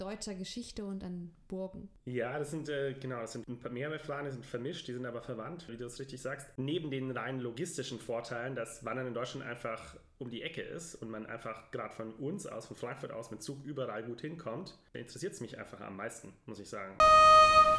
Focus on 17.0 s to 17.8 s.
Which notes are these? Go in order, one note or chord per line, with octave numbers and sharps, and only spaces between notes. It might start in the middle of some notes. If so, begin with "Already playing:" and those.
Already playing: D#5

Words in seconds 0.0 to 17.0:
deutscher Geschichte und an Burgen? Ja, das sind, äh, genau, das sind mehrere Fragen, die sind vermischt, die sind aber verwandt, wie du es richtig sagst. Neben den rein logistischen Vorteilen, dass Wandern in Deutschland einfach um die Ecke ist und man einfach gerade von uns aus, von Frankfurt aus mit Zug überall gut hinkommt, interessiert es mich einfach am meisten, muss ich sagen.